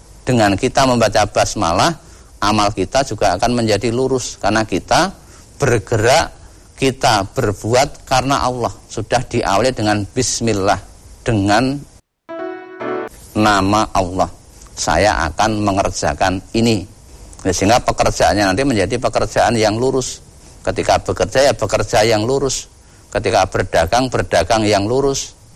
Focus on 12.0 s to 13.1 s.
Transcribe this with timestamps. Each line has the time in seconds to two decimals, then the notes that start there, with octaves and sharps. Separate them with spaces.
12.29 E4
12.39 F#4
12.80 B2 A3 D4 E4
12.88 F#4